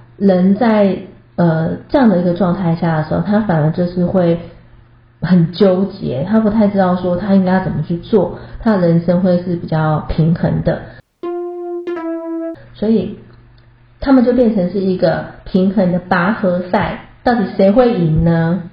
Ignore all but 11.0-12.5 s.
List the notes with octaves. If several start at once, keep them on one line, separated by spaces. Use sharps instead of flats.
F4
F4
E4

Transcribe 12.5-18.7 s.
所以他们就变成是一个平衡的拔河赛。到底谁会赢呢？